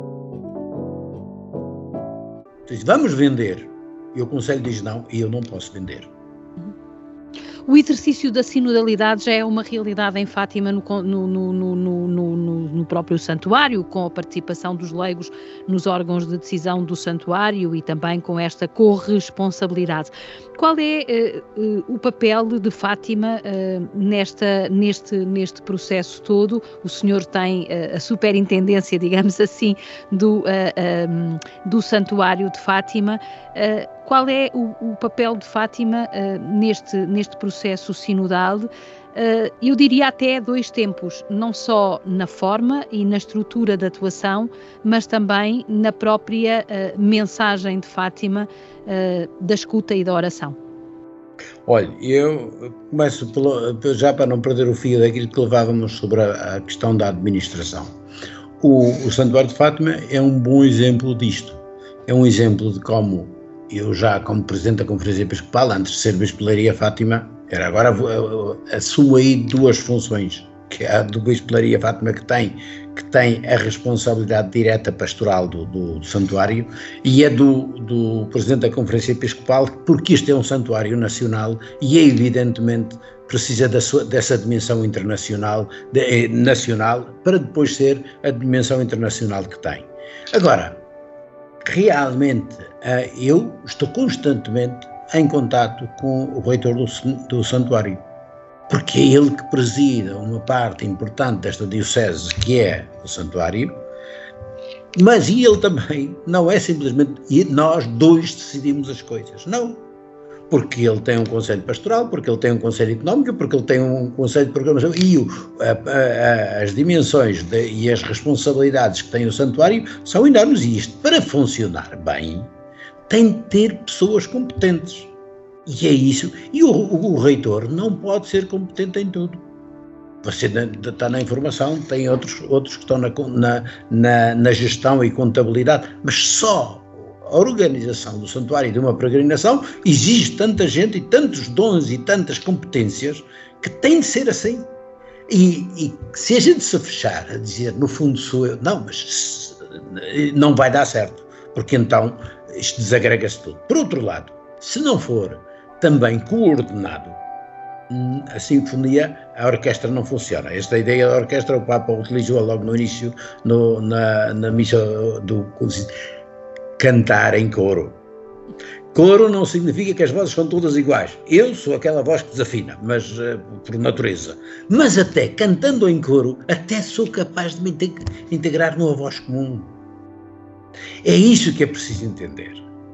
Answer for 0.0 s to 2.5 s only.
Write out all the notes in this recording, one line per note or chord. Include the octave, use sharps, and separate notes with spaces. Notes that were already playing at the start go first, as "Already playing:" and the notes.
Already playing: C#3 G3 B3
G1 F#4
E4
D4 F#4
F#2 C#3 E3 B3
G1
F#2 C#3 E3 B3
A1 C#4 E4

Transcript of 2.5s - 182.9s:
Diz, vamos vender. E o Conselho diz não e eu não posso vender. O exercício da sinodalidade já é uma realidade em Fátima no, no, no, no, próprio santuário, com a participação dos leigos nos órgãos de decisão do santuário e também com esta corresponsabilidade. Qual é uh, uh, o papel de Fátima uh, nesta, neste, neste processo todo? O senhor tem a superintendência, digamos assim, do, um, do santuário de Fátima qual é o, o papel de Fátima uh, neste, neste processo sinodal? Uh, eu diria até dois tempos, não só na forma e na estrutura da atuação, mas também na própria uh, mensagem de Fátima da escuta e da oração. Olha, eu começo pelo, já para não perder o fio daquilo que levávamos sobre a, a questão da administração. O, o Santuário de Fátima é um bom exemplo disto. É um exemplo de como eu já como Presidente da Conferência Episcopal, antes de ser Bispelaria Fátima, era agora assumo aí duas funções, que é a do Bispelaria Fátima que tem, que tem a responsabilidade direta pastoral do, do, do santuário e é do, do Presidente da Conferência Episcopal, porque isto é um santuário nacional e é evidentemente precisa sua, dessa dimensão internacional, de, eh, nacional, para depois ser a dimensão internacional que tem. Agora, realmente eh, eu estou constantemente em contato com o reitor do, do santuário, porque é ele que presida uma parte importante desta diocese que é o santuário, mas ele também não é simplesmente e nós dois decidimos as coisas, não. porque ele tem um conselho pastoral, porque ele tem um conselho económico, porque ele tem um conselho de programação e o, a, a, as dimensões de, e as responsabilidades que tem o santuário são enormes e isto, para funcionar bem, tem de ter pessoas competentes. E é isso. E o, o, o reitor não pode ser competente em tudo. Você está na informação, tem outros, outros que estão na, na, na, gestão e contabilidade, mas só a organização do santuário de uma peregrinação exige tanta gente e tantos dons e tantas competências que tem de ser assim. E, e se a gente se fechar a dizer, no fundo sou eu, não, mas não vai dar certo, porque então isto desagrega-se tudo. Por outro lado, se não for também coordenado, a sinfonia, a orquestra não funciona. Esta ideia da orquestra o Papa utilizou logo no início, no, na, na missa do cantar em coro. Coro não significa que as vozes são todas iguais. Eu sou aquela voz que desafina, mas uh, por natureza. Mas até cantando em coro, até sou capaz de me integrar numa voz comum. É isso que é preciso entender.